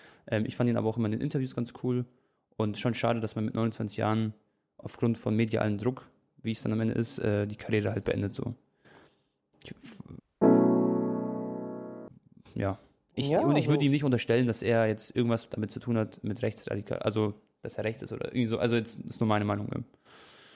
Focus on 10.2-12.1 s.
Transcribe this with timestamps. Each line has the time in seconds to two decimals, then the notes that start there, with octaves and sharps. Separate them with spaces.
10.41 B2 F#3 A3 C#4 E4